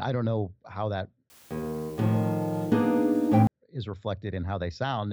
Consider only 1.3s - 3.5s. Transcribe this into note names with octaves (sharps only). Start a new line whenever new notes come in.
D#2
A2 D3 D#3 F3
A#3 B3 D4 D#4 G#4
A2 E3 A3 C4 G5